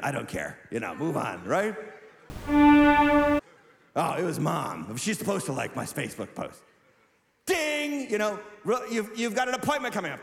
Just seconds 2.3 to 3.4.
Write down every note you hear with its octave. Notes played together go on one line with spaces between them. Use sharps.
D4